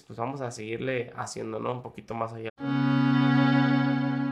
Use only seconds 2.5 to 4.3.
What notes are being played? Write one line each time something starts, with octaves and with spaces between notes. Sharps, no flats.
C#3 B3 C#4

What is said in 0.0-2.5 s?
pues vamos a seguirle haciendo, ¿no? Un poquito más allá